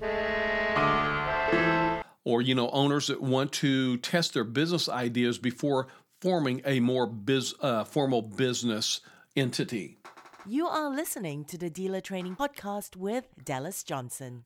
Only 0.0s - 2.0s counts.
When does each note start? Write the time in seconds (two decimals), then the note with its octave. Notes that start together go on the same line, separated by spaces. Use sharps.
0.01 G#3 A3
0.76 D2 D6 D#7
1.27 C5 E5 A5
1.48 E3 A4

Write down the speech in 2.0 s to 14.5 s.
or you know, owners that want to test their business ideas before forming a more biz, uh, formal business entity. You are listening to the Dealer Training Podcast with Dallas Johnson.